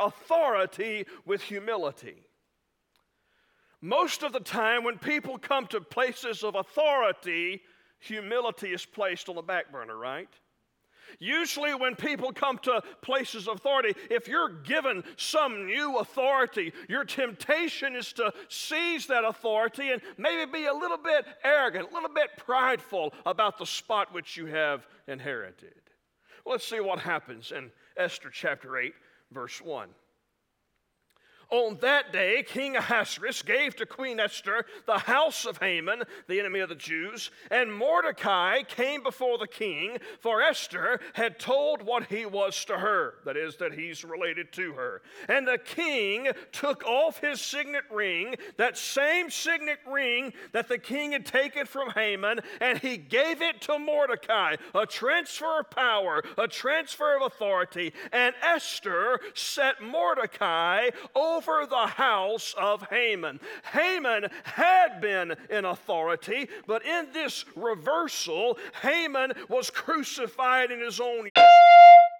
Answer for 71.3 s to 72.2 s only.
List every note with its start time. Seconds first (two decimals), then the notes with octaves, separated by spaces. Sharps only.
71.38 F5